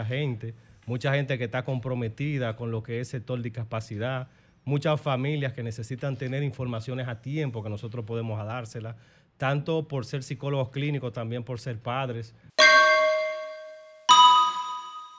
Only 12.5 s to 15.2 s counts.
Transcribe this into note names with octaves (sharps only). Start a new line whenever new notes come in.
D#5 C#6 G6 C7
B5 D#6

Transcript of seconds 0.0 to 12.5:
gente, mucha gente que está comprometida con lo que es sector de discapacidad, muchas familias que necesitan tener informaciones a tiempo que nosotros podemos dárselas, tanto por ser psicólogos clínicos, también por ser padres.